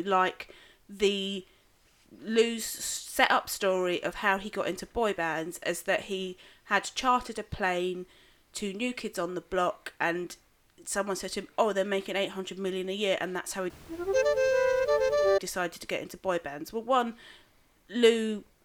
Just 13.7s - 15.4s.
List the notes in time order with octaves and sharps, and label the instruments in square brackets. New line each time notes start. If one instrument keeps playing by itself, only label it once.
[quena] E4
F4
G4
[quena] A4 [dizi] C5
[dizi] D5
C5
[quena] B4
[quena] A4 [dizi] D5
[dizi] C5
D5
[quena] A4
G4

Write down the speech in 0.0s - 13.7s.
Like the Lou's set up story of how he got into boy bands as that he had chartered a plane to New Kids on the Block and someone said to him, "Oh, they're making 800 million a year," and that's how he